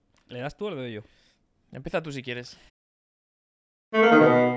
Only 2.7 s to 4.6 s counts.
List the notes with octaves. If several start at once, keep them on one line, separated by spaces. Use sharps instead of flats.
A3
A#3
D#3
B2